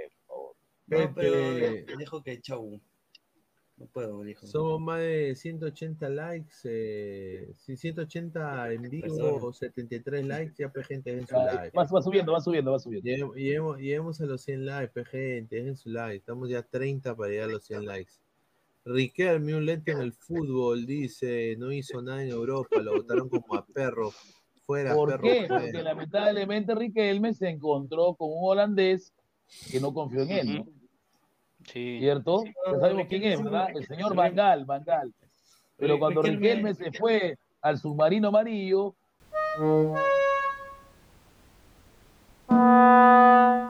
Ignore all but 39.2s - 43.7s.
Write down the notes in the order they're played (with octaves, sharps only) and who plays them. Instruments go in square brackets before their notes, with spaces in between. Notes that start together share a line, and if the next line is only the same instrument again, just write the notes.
[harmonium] D#5
D#3
C#5
[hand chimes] A#3 [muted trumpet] B3